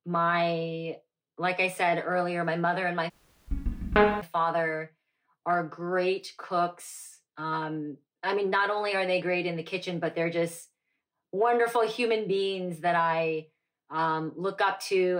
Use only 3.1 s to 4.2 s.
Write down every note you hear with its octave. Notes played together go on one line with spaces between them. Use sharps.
C#4
B3
A3
F#3
G#3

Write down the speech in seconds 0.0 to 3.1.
my, like I said earlier, my mother and my